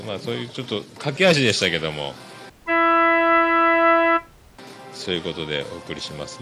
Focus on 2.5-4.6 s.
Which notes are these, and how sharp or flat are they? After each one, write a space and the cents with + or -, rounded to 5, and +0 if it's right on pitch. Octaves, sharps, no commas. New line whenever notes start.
E4 +20 E5 +15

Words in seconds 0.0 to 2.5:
まあそういうちょっと駆け足でしたけども